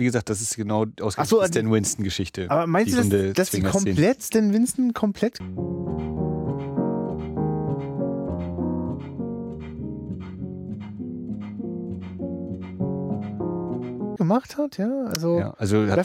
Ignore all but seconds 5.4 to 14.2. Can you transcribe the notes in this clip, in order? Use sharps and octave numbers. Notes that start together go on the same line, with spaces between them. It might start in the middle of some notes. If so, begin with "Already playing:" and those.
Already playing: F#2
C#3 F3
D#2
D#3 F#3
C#3
F#3 A#3 D#4
D#2
D#3 G#3
C#3
F#3 A#3 C#4
F2
F3 B3 D#4
C#3
F#3 A#3
D#2
C#3 G#3 D#4
F#2
C#3 F#3
G#2
F3 G#3 B3
G#2
F3 A#3
F#2
F3 A#3 C#4
F#2
C#3 F#3
G#2
F3 G#3 D#4
B2
G#3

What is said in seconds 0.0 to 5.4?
wie gesagt, das ist genau aus so, der Stan Winston-Geschichte. aber meinst die du, dass, dass die sehen. komplett Stan Winston komplett